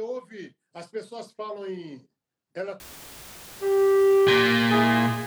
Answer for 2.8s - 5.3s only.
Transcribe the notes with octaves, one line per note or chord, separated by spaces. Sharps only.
G4
A#2
G#3 E4 G#4